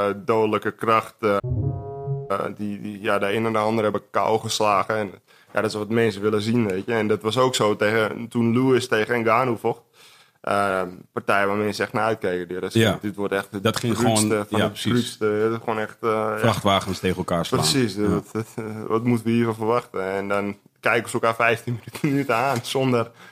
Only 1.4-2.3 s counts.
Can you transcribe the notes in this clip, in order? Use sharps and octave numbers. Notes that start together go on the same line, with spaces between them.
B2
E2
G#2
C#3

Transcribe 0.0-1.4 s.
dodelijke kracht.